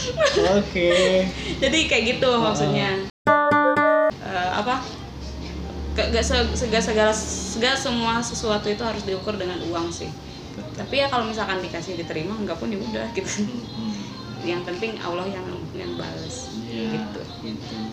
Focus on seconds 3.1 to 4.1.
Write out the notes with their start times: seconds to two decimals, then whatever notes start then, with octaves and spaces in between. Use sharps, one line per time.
3.27 D4 D#5
3.46 D5
3.51 D4
3.64 C5
3.76 D4
3.82 D#5